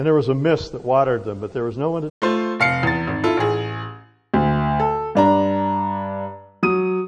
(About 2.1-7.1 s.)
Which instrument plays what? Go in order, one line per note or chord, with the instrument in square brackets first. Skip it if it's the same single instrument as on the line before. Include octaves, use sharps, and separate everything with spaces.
[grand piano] A3 F4 C5
F1 F5 C7 C#7
E2 A6
G#1
E4 F4 A4
A1 G#4
D2
A4
G2 D4 A#5
F#3 D#6 D#7